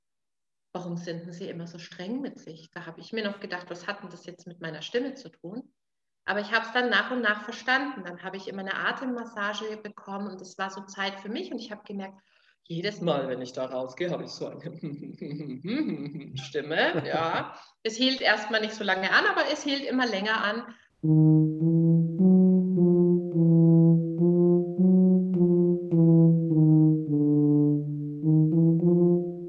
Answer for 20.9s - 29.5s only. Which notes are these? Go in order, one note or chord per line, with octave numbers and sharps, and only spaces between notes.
D#3
E3
F#3
F3
E3
F3
F#3
F3
E3
D#3
D3
D#3
E3
F3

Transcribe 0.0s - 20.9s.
warum sind Sie immer so streng mit sich? Da habe ich mir noch gedacht, was hat denn das jetzt mit meiner Stimme zu tun? Aber ich habe es dann nach und nach verstanden. Dann habe ich immer eine Atemmassage bekommen und es war so Zeit für mich und ich habe gemerkt, jedes Mal, wenn ich da rausgehe, habe ich so eine Stimme. Ja, es hielt erstmal nicht so lange an, aber es hielt immer länger an.